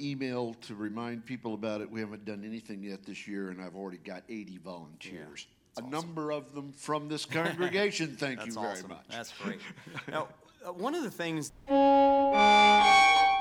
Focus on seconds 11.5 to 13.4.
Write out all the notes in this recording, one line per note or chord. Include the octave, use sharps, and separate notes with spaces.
C#4
G#3 D6
G5 C#6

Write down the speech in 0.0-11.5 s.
email to remind people about it. We haven't done anything yet this year, and I've already got 80 volunteers. A number of them from this congregation. Thank you very awesome. much. That's great. now, uh, one of the things